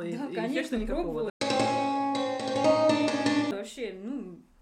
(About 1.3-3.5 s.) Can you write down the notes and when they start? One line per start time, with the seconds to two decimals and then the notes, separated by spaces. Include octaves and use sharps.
1.41 C#4
1.50 C4
1.59 C#4
2.15 C4
2.39 C#4
2.48 C4
2.56 C#4
2.64 D#4
2.89 D4
3.08 C#4
3.26 D4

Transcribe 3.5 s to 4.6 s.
да? Вообще, ну,